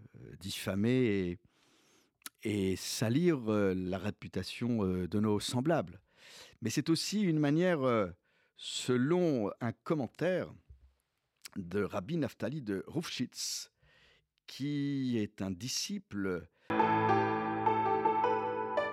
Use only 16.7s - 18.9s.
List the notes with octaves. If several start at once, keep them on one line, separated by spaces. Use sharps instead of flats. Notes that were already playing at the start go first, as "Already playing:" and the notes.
Already playing: A1 A2 E3 B4
A4
G4
A4
G4
A4
B4
D5